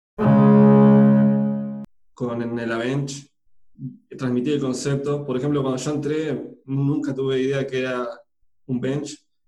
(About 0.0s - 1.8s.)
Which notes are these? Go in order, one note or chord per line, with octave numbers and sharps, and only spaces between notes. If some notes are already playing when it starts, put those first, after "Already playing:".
C#3 G#3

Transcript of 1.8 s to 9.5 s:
con el bench, transmitir el concepto. Por ejemplo, cuando yo entré, nunca tuve idea que era un bench.